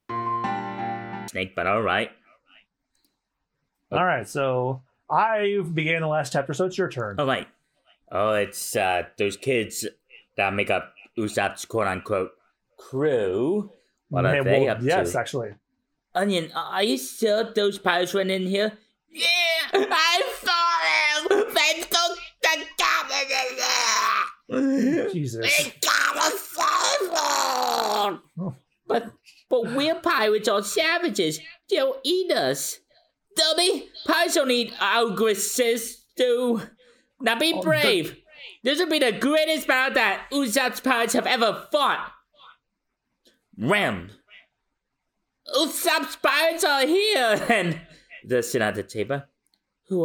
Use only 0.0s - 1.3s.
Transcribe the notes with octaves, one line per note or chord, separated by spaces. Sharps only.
A#2 C6
C6
G3 D4 G5
A#2 G5
G3